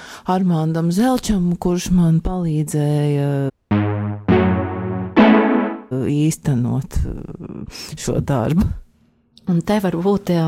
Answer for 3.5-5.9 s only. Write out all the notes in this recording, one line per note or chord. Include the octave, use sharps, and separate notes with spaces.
G#2
F#2 A2 F#3
G#3 A3 B3 C#4 E4 A4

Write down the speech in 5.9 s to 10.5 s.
īstenot šo darbu. Un te varbūt